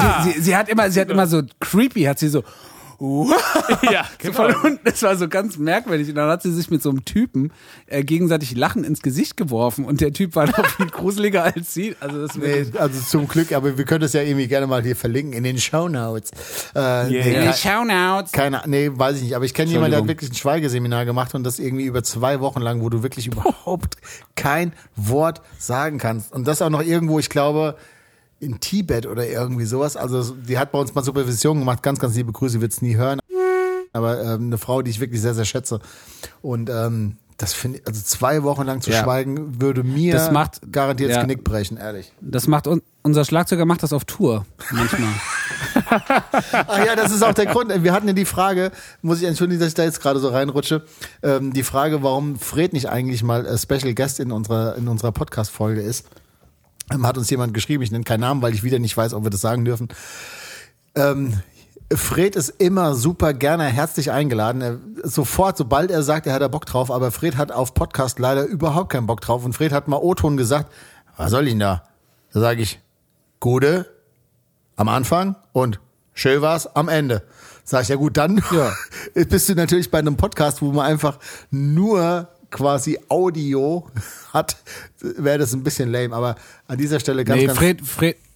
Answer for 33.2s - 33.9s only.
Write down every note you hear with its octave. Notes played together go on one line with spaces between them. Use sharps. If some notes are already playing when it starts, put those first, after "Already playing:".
F#4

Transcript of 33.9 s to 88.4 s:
aber ähm, eine Frau, die ich wirklich sehr, sehr schätze. Und ähm, das finde ich, also zwei Wochen lang zu Ja. schweigen, würde mir Das macht- garantiert das ja. Genick brechen, ehrlich. Das macht un unser Schlagzeuger macht das auf Tour manchmal. Ach ja, das ist auch der Grund. Wir hatten ja die Frage, muss ich entschuldigen, dass ich da jetzt gerade so reinrutsche, ähm, die Frage, warum Fred nicht eigentlich mal äh, Special Guest in unserer, in unserer Podcast-Folge ist. Ähm, hat uns jemand geschrieben, ich nenne keinen Namen, weil ich wieder nicht weiß, ob wir das sagen dürfen. Ähm, Fred ist immer super gerne herzlich eingeladen. Er, sofort, sobald er sagt, er hat da Bock drauf, aber Fred hat auf Podcast leider überhaupt keinen Bock drauf. Und Fred hat mal O-Ton gesagt, was soll ich denn da? Da sage ich, Gute, am Anfang und schön war's am Ende. Sag ich, ja gut, dann Ja. bist du natürlich bei einem Podcast, wo man einfach nur quasi Audio hat, wäre das ein bisschen lame. Aber an dieser Stelle ganz, nee, ganz Fred, Fred,